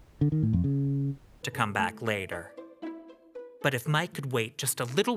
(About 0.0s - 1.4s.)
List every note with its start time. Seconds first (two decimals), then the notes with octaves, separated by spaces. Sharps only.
0.21 D3
0.32 D#3
0.43 A2
0.53 F2
0.64 C#3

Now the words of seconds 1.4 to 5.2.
to come back later. But if Mike could wait just a little